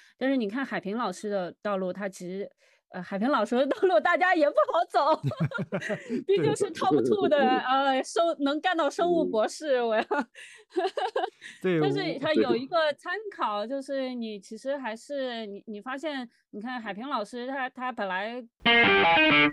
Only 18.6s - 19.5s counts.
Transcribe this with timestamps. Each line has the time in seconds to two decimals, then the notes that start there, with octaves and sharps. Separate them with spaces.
18.66 A#3
18.83 G2 G4
19.04 E5 G#5
19.16 D#4
19.31 D3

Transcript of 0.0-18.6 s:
但是你看海平老师的道路，他其实呃海平老师的道路大家也不好走，毕竟是 top two 的呃生能干到生物博士，我要。对，但是他有一个参考，就是你其实还是你你发现，你看海平老师他他本来